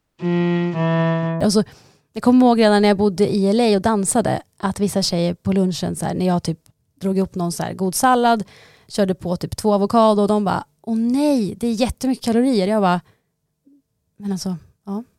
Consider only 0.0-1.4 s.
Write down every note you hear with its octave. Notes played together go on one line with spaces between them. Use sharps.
F3
E3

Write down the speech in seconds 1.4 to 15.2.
Alltså, jag kommer ihåg redan när jag bodde i LA och dansade att vissa tjejer på lunchen, så här, när jag typ drog upp någon så här god sallad, körde på typ två avokado och de bara, åh nej, det är jättemycket kalorier. Jag bara, men alltså, ja,